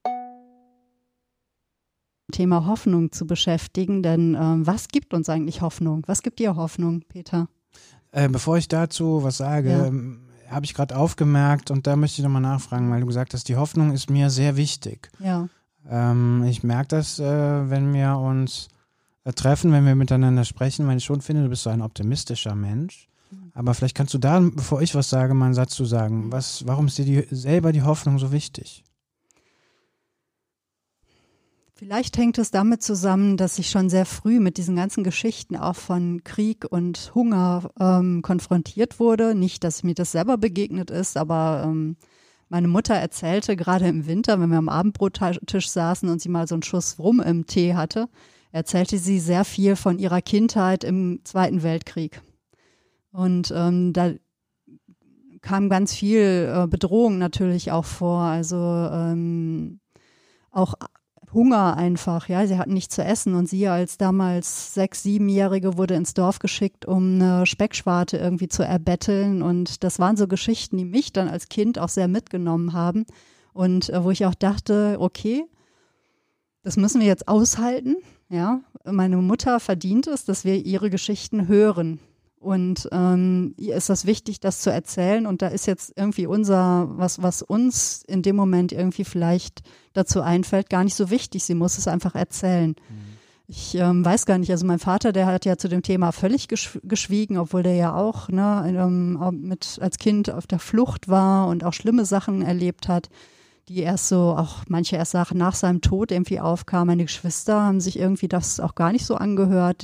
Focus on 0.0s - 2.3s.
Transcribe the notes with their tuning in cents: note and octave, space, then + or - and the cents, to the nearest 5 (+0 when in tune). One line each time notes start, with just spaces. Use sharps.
B3 +0 F#5 +0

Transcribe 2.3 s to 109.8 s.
Thema Hoffnung zu beschäftigen. Denn ähm, was gibt uns eigentlich Hoffnung? Was gibt dir Hoffnung, Peter? Äh, bevor ich dazu was sage, ja. ähm, habe ich gerade aufgemerkt und da möchte ich nochmal nachfragen, weil du gesagt hast, die Hoffnung ist mir sehr wichtig. Ja. Ähm, ich merke das, äh, wenn wir uns treffen, wenn wir miteinander sprechen, weil ich schon finde, du bist so ein optimistischer Mensch. Mhm. Aber vielleicht kannst du da, bevor ich was sage, mal einen Satz zu sagen. Was, warum ist dir die, selber die Hoffnung so wichtig? Vielleicht hängt es damit zusammen, dass ich schon sehr früh mit diesen ganzen Geschichten auch von Krieg und Hunger ähm, konfrontiert wurde. Nicht, dass mir das selber begegnet ist, aber ähm, meine Mutter erzählte gerade im Winter, wenn wir am Abendbrottisch saßen und sie mal so einen Schuss Rum im Tee hatte, erzählte sie sehr viel von ihrer Kindheit im Zweiten Weltkrieg. Und ähm, da kam ganz viel äh, Bedrohung natürlich auch vor, also ähm, auch Hunger einfach, ja, sie hatten nichts zu essen und sie als damals sechs, siebenjährige wurde ins Dorf geschickt, um eine Speckschwarte irgendwie zu erbetteln und das waren so Geschichten, die mich dann als Kind auch sehr mitgenommen haben Und äh, wo ich auch dachte, okay, das müssen wir jetzt aushalten. Ja, meine Mutter verdient es, dass wir ihre Geschichten hören. Und ähm, ihr ist das wichtig, das zu erzählen. Und da ist jetzt irgendwie unser, was, was uns in dem Moment irgendwie vielleicht dazu einfällt, gar nicht so wichtig. Sie muss es einfach erzählen. Mhm. Ich ähm, weiß gar nicht, also mein Vater, der hat ja zu dem Thema völlig geschwiegen, obwohl der ja auch ne, ähm, mit als Kind auf der Flucht war und auch schlimme Sachen erlebt hat die erst so, auch manche erst Sachen nach seinem Tod irgendwie aufkamen. Meine Geschwister haben sich irgendwie das auch gar nicht so angehört.